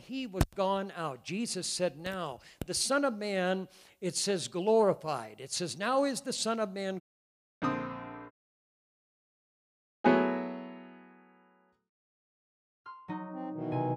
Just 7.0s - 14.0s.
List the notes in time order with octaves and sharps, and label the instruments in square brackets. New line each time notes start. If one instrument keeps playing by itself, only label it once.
[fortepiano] A#1 D3 C4 D#6
F#3 A3 B3 E4 F#4 G#4
[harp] C6 F6
F#3 D#4
[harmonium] C4
B2 D#3 E3
[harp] C3 G#5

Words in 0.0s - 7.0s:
he was gone out, Jesus said, Now, the Son of Man, it says, glorified. It says, Now is the Son of Man